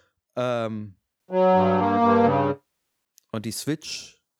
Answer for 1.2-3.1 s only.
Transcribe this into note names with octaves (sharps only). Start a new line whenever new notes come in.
F#3
G2
A#3
G2
C#3